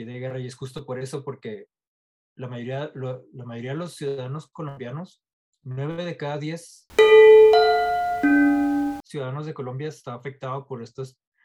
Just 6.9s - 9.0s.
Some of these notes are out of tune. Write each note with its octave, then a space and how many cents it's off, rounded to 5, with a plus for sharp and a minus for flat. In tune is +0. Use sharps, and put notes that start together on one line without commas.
A4 -20
F5 +25
D4 -35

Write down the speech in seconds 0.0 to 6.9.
de guerra y es justo por eso, porque la mayoría, lo- la mayoría de los ciudadanos colombianos, nueve de cada diez